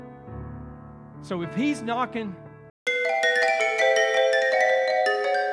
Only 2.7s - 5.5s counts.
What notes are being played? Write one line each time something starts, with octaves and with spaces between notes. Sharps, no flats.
B4 C7
E5 G5
B4 A#6
A6
E5 G5
D7
A4 C#7
C5 E5 G5 B6
A4 A#6
C5 E5 G5
C5 A6
A#6
D#5 F#5
B6
C5
D#5 F#5
G#4 A6
C#5 F#5
G6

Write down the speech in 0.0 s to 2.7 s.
So if He's knocking